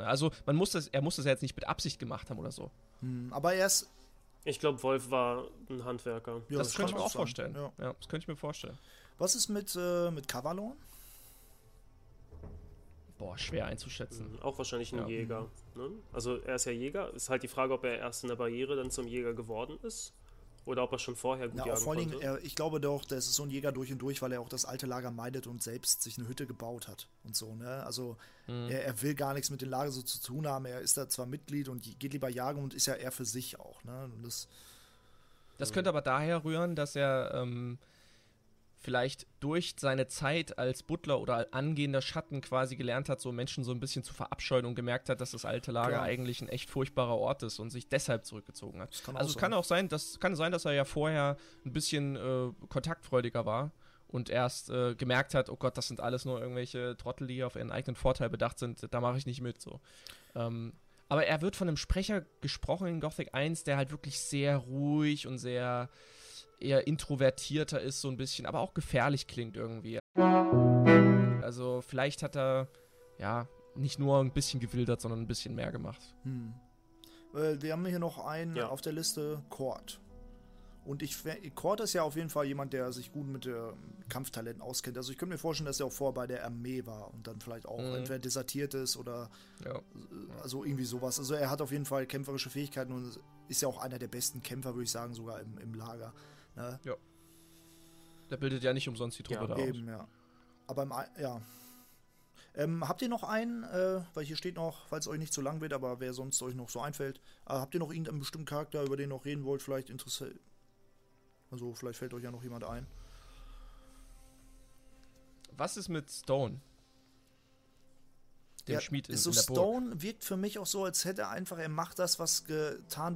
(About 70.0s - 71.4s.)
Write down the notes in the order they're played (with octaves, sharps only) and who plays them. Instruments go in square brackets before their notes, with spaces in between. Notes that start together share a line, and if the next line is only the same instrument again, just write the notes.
[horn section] F#3 [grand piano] E4
[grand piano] B2
[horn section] E3 [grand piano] G3